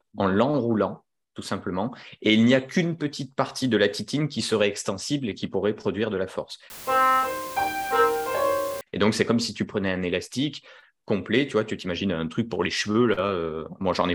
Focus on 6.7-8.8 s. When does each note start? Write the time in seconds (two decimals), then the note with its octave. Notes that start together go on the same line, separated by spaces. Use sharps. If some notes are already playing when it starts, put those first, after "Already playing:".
6.87 C4 C5
7.23 C5
7.56 G5
7.91 C4 A#4
8.26 C5
8.34 C#5
8.43 C5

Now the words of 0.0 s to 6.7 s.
en l'enroulant tout simplement. Et il n'y a qu'une petite partie de la titine qui serait extensible et qui pourrait produire de la force.